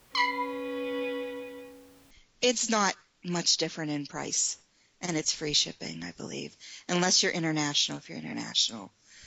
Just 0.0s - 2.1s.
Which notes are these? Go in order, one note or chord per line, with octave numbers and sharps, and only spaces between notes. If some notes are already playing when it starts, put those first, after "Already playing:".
C#4 B4 B5 C7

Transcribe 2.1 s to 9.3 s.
it's not much different in price, and it's free shipping, I believe, unless you're international. If you're international,